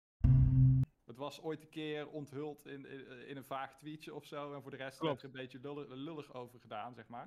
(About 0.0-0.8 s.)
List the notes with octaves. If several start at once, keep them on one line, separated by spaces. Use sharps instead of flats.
C3